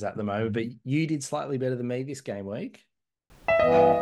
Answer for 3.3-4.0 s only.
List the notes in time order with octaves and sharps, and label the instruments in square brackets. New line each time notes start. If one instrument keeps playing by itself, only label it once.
[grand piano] E5
[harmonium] G2 E3 B3 [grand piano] D#5